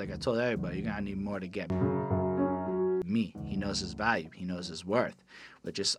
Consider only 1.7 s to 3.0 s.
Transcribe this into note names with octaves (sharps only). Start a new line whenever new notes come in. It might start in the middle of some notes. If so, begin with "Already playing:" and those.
Already playing: F#2
C#3
F#2
C#4
F#3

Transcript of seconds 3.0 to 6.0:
me. He knows his value, he knows his worth, which is